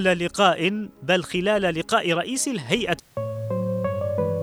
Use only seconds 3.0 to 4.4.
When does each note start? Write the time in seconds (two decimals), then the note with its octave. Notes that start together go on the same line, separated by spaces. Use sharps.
3.17 A2 C#5
3.51 F#3 C5
3.84 G2 C#5
4.01 D5
4.18 E3 G#3 B4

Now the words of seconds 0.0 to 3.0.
لقاء بل خلال لقاء رئيس الهيئة